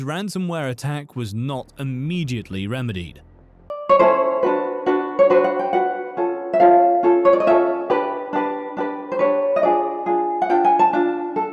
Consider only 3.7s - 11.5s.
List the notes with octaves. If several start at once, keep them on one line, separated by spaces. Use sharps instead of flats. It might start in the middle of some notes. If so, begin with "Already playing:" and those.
Already playing: D5
C#5
C#4 E4 A4 C5
D4 F#4 B4
D4 F#4 B4
C#5
D4 F#4 B4 C5
F#5
G5
D4 F#4 B4 F#5
C#4 F4 A4
E5
C#4 F4 A4 F5
C#4 F4 A4
C#5
D5
D#5
C#4 F4 A4 E5
D4 G4 B4
D4 G4 B4
D4 G4 B4
C5
D4 G4 B4 C#5
D#5
D4 F4 G#4 D5
D4 F4 G#4
F#5
D4 F4 G5
G#5
A5
D4 F4
A4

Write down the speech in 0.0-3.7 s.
ransomware attack was not immediately remedied.